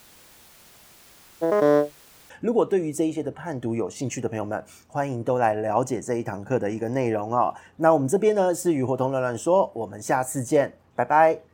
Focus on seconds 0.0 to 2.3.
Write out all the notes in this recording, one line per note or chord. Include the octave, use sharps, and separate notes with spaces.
E3
G#3
D3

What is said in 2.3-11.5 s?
如果对于这一些的判读有兴趣的朋友们，欢迎都来了解这一堂课的一个内容哦。那我们这边呢是鱼活通乱乱说，我们下次见，拜拜。